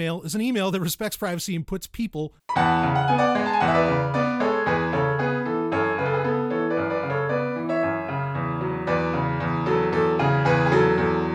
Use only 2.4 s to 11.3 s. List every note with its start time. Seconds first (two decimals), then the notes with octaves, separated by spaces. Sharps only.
2.49 B5
2.56 E2 F#5 A5
2.83 C#3
2.95 F#5
3.08 B3 G#5
3.18 D5 F#5
3.35 G#3
3.46 A5
3.53 G#5
3.60 E2 F#5
3.68 E5
3.75 B4 D5
3.88 C#3
4.14 B3 B4 D5
4.40 G#3 A4 C#5
4.66 E2 G#4 B4
4.92 C#3 A4 C#5
5.19 B3 G#4 B4
5.45 E3 A4
5.72 F#2 A4 C#5
5.98 C#3 B4
6.06 A4
6.13 G#4 B4
6.24 B3 A4
6.50 E3 A4 C#5
6.70 B4 D5
6.77 F#2
6.90 B4 D5
7.03 C#3
7.10 A4 C#5
7.29 B3 B4 D5
7.56 E3
7.69 C#5 E5
7.83 F#2
8.08 C#3
8.35 E2
8.61 F#3
8.87 E2 B4 D5
9.13 C#3
9.40 E2
9.66 F#3 A4
9.92 E2 A4
10.19 C#3 G#4
10.45 E2 G#4 B4
10.66 G#4
10.72 F#3 A4
10.98 E2 A4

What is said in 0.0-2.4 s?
Mail is an email that respects privacy and puts people,